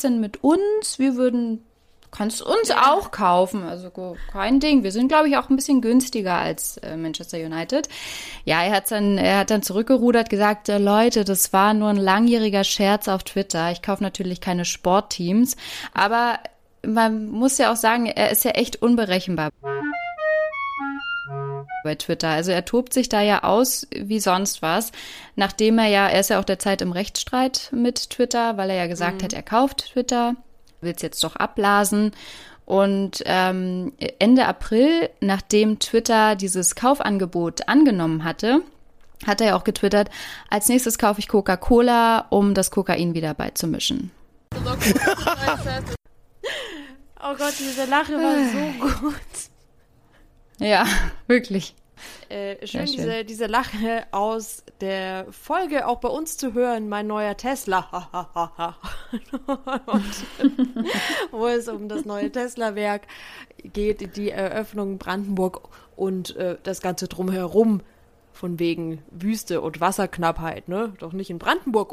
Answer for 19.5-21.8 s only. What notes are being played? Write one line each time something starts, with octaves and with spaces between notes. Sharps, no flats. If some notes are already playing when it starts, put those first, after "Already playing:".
C#3
D4
F5
D#5
C#6
C#4
F6
C#3
F#5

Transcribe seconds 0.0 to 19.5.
denn mit uns? Wir würden, kannst uns ja. auch kaufen. Also kein Ding. Wir sind, glaube ich, auch ein bisschen günstiger als äh, Manchester United. Ja, er hat dann, er hat dann zurückgerudert, gesagt, äh, Leute, das war nur ein langjähriger Scherz auf Twitter. Ich kaufe natürlich keine Sportteams, aber man muss ja auch sagen, er ist ja echt unberechenbar